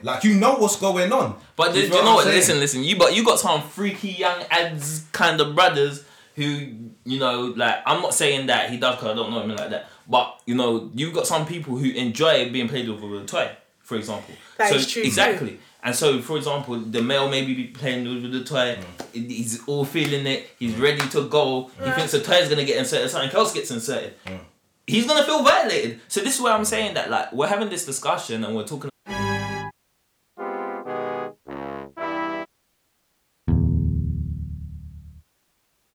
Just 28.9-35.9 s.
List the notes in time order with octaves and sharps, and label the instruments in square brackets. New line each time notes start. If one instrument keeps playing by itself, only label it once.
[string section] G#1 G3 G#5 B5
[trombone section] G#3 B3 C4 F4 G4
B2 D#3 G#3 B3 G4 G#4
C#2
E2 G2 G3 E4
[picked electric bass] D1 E2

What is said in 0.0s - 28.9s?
Like you know what's going on. But do you, feel know what? I'm saying? Listen, listen. You but you got some freaky young ads kind of brothers who you know, like I'm not saying that he does because I don't know him like that. But you know, you've got some people who enjoy being played with with a toy, for example. That so is true too. Exactly. And so, for example, the male maybe be playing with the toy. Mm. He's all feeling it. He's ready to go. He thinks the toy is gonna get inserted. Something else gets inserted. Mm. He's gonna feel violated. So this is where I'm saying that like we're having this discussion and we're talking